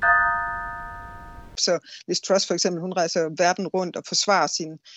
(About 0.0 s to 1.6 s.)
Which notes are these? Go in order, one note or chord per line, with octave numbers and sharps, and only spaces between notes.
F5 A#5 D#6 F#6 G6 A6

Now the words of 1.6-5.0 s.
så hvis Truss for eksempel, hun rejser verden rundt og forsvarer sin